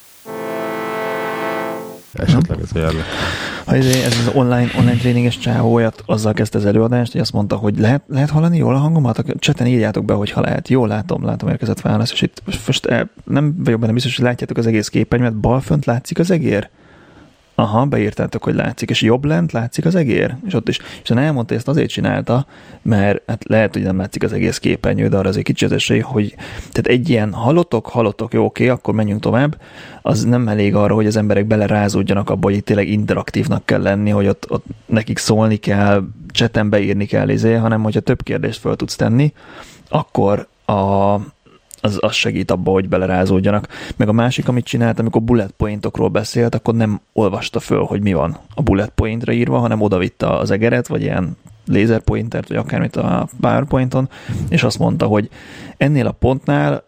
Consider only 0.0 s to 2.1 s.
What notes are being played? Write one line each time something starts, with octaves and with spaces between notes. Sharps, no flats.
A2 C3 E3 F3 A3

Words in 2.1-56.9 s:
esetleg ez. Ha ez, ez az online, online tréninges csávóját azzal kezdte az előadást, hogy azt mondta, hogy lehet, lehet hallani jól a hangomat? A cseten írjátok be, hogy ha lehet. Jó, látom, látom, érkezett válasz, és itt most eh, nem vagyok benne biztos, hogy látjátok az egész képernyőt, bal fönt látszik az egér? Aha, beírtátok, hogy látszik, és jobb lent látszik az egér, és ott is. És elmondta, ezt azért csinálta, mert hát lehet, hogy nem látszik az egész képernyő, de arra azért kicsit esély, hogy tehát egy ilyen halotok, halotok, jó, oké, akkor menjünk tovább, az nem elég arra, hogy az emberek belerázódjanak abba, hogy itt tényleg interaktívnak kell lenni, hogy ott, ott nekik szólni kell, cseten beírni kell, izé, hanem hogyha több kérdést fel tudsz tenni, akkor a, az, az segít abba, hogy belerázódjanak. Meg a másik, amit csinált, amikor bullet pointokról beszélt, akkor nem olvasta föl, hogy mi van a bullet pointra írva, hanem odavitte az egeret, vagy ilyen pointert, vagy akármit a PowerPointon, és azt mondta, hogy ennél a pontnál